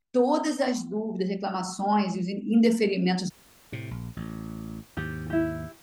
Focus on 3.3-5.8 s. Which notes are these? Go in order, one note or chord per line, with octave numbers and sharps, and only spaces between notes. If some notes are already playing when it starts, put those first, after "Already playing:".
A2 C3
A#1
A1
D#2 G#2 G4
E4 G4